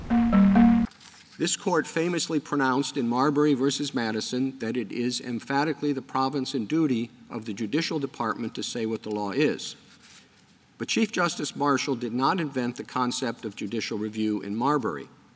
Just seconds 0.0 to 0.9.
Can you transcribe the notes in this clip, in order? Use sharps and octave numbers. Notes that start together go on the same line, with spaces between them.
A#3
G3
A#3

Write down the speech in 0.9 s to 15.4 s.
This court famously pronounced in Marbury versus Madison that it is emphatically the province and duty of the judicial department to say what the law is. But Chief Justice Marshall did not invent the concept of judicial review in Marbury.